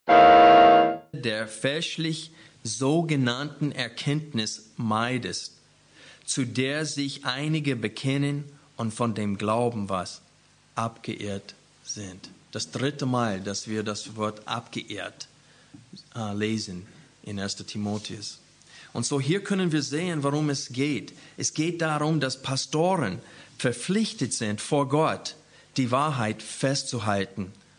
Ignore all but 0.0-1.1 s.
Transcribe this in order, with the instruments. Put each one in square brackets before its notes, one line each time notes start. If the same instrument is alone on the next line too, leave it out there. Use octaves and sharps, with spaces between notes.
[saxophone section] E2 A2 D#3 E4 C#5 F5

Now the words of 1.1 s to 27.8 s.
der fälschlich sogenannten Erkenntnis meidest, zu der sich einige bekennen und von dem Glauben was abgeehrt sind. Das dritte Mal, dass wir das Wort abgeehrt äh, lesen in 1. Timotheus. Und so hier können wir sehen, warum es geht. Es geht darum, dass Pastoren verpflichtet sind, vor Gott die Wahrheit festzuhalten